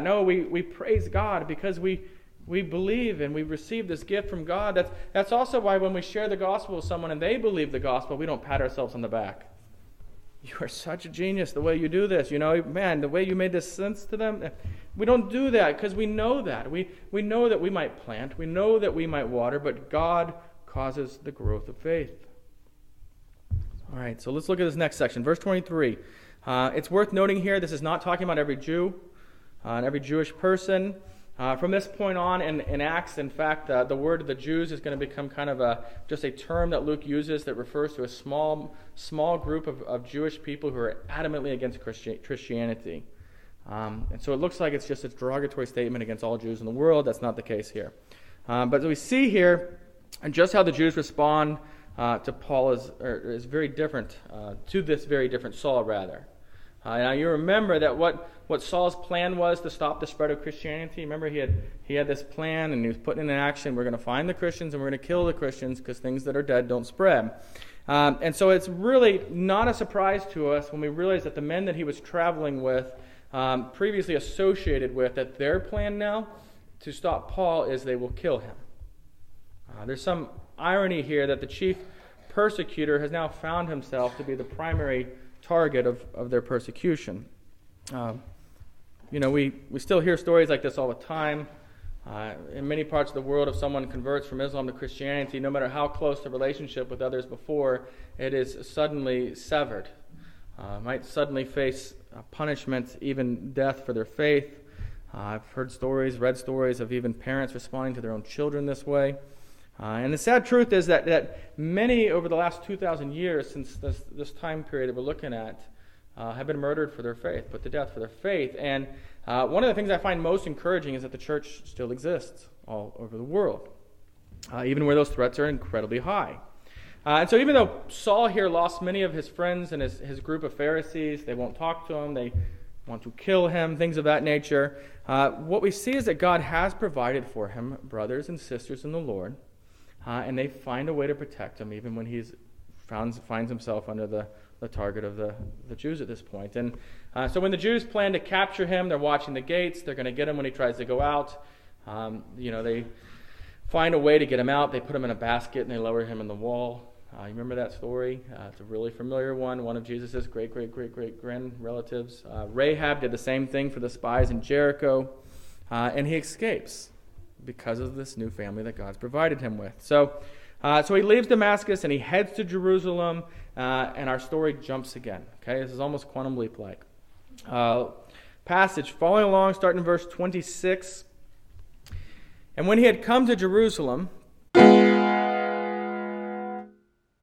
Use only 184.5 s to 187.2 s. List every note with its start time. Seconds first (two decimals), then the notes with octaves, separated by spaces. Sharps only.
184.55 G#3 B3 F4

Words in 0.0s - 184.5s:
No, we, we praise God because we, we believe and we receive this gift from God. That's, that's also why when we share the gospel with someone and they believe the gospel, we don't pat ourselves on the back. You are such a genius the way you do this. You know, man, the way you made this sense to them. We don't do that because we know that. We, we know that we might plant, we know that we might water, but God causes the growth of faith. All right, so let's look at this next section. Verse 23. Uh, it's worth noting here this is not talking about every Jew uh, and every Jewish person. Uh, from this point on in, in Acts, in fact, uh, the word of the Jews is going to become kind of a, just a term that Luke uses that refers to a small, small group of, of Jewish people who are adamantly against Christi- Christianity. Um, and so it looks like it's just a derogatory statement against all Jews in the world. That's not the case here. Um, but we see here just how the Jews respond uh, to Paul is, is very different, uh, to this very different Saul, rather. Uh, now you remember that what, what Saul's plan was to stop the spread of Christianity. Remember he had he had this plan and he was putting it in action. We're going to find the Christians and we're going to kill the Christians because things that are dead don't spread. Um, and so it's really not a surprise to us when we realize that the men that he was traveling with, um, previously associated with, that their plan now to stop Paul is they will kill him. Uh, there's some irony here that the chief persecutor has now found himself to be the primary target of, of their persecution. Uh, you know, we, we still hear stories like this all the time. Uh, in many parts of the world, if someone converts from Islam to Christianity, no matter how close the relationship with others before, it is suddenly severed. Uh, might suddenly face uh, punishment, even death for their faith. Uh, I've heard stories, read stories of even parents responding to their own children this way. Uh, and the sad truth is that, that many over the last 2,000 years, since this, this time period that we're looking at, uh, have been murdered for their faith, put to death for their faith. And uh, one of the things I find most encouraging is that the church still exists all over the world, uh, even where those threats are incredibly high. Uh, and so, even though Saul here lost many of his friends and his, his group of Pharisees, they won't talk to him, they want to kill him, things of that nature, uh, what we see is that God has provided for him brothers and sisters in the Lord uh, and they find a way to protect him even when he finds himself under the, the target of the, the Jews at this point. And uh, so when the Jews plan to capture him, they're watching the gates. They're going to get him when he tries to go out. Um, you know, they find a way to get him out. They put him in a basket and they lower him in the wall. Uh, you remember that story? Uh, it's a really familiar one. One of Jesus' great, great, great, great grand relatives. Uh, Rahab did the same thing for the spies in Jericho, uh, and he escapes because of this new family that God's provided him with. So, uh, so he leaves Damascus and he heads to Jerusalem, uh, and our story jumps again. Okay, this is almost quantum leap like. Uh, passage following along, starting in verse 26. And when he had come to Jerusalem,